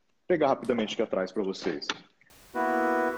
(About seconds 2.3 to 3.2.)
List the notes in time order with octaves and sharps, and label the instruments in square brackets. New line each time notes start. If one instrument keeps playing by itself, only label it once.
[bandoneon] A#3 B3 E4 F#4 B4